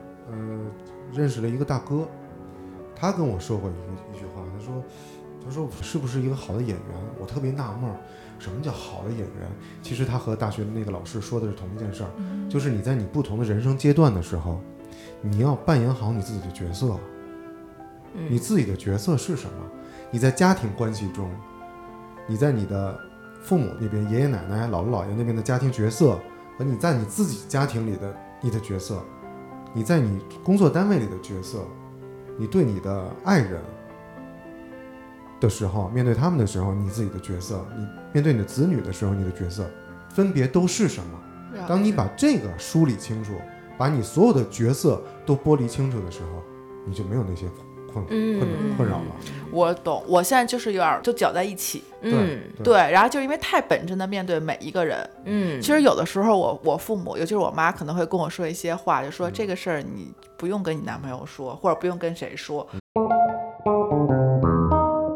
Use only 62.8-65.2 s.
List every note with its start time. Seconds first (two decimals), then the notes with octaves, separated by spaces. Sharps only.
62.96 A3
63.10 F5
63.29 A5
63.66 G#3
63.91 D3
64.09 C3
64.43 E2
64.71 D#4